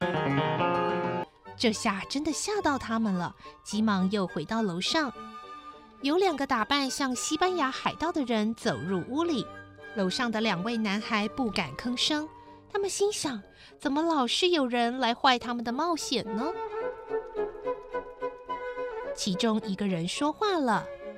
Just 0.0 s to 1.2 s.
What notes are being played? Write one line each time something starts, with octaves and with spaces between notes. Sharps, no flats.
F3 F#3
D#3 G#4
C#3 G#4
D#3
B2
F3 C#4
G#4
F#3
B2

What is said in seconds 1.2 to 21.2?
这下真的吓到他们了，急忙又回到楼上。有两个打扮像西班牙海盗的人走入屋里，楼上的两位男孩不敢吭声。他们心想：怎么老是有人来坏他们的冒险呢？其中一个人说话了